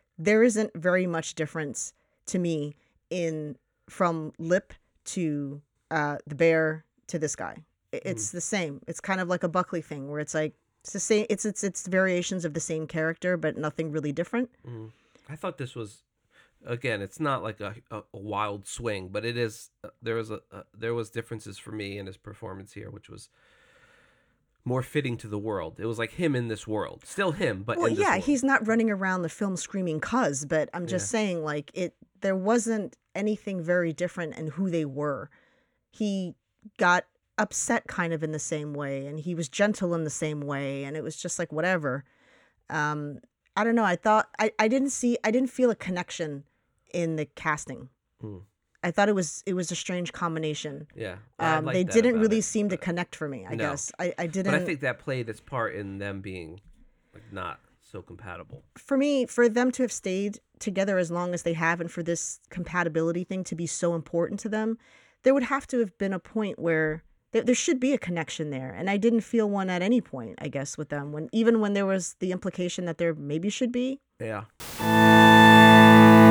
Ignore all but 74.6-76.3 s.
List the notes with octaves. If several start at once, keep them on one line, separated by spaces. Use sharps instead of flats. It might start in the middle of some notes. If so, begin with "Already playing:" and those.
A2 E3 A5